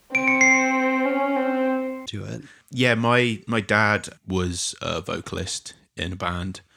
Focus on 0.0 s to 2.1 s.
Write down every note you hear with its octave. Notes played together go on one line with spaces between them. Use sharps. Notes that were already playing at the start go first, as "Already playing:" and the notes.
C4 D7
C#7
C7
C#7
C#4
C4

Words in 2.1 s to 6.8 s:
to it. Yeah, my my dad was a vocalist in a band.